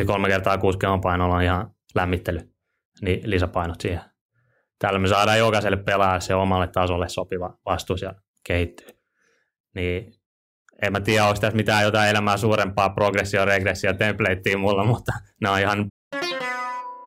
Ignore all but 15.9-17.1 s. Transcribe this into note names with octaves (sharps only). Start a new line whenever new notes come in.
C#4
F4
C4
B3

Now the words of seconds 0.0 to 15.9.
se kolme kertaa kuusi kehonpainolla on ihan lämmittely, niin lisäpainot siihen. Täällä me saadaan jokaiselle pelaa se omalle tasolle sopiva vastus ja kehittyy. Niin en mä tiedä, onko tässä mitään jotain elämää suurempaa progressio, regressio, templatea mulla, mutta ne on ihan